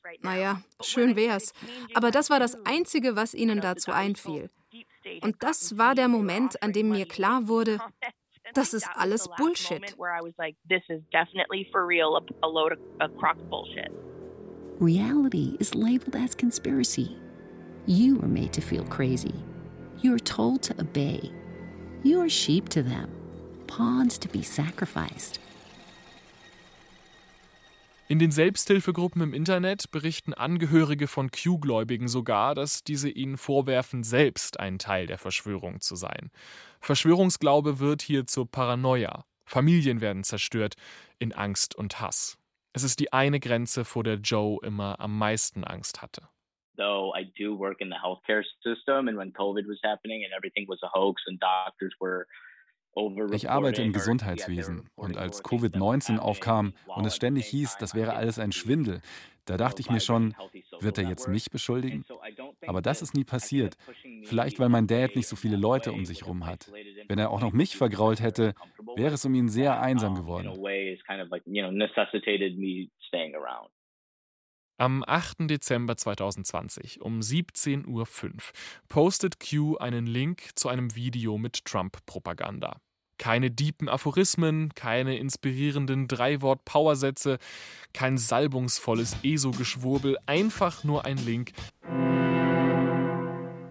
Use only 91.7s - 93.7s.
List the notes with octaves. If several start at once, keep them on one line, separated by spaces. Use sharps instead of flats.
C3 E3 F3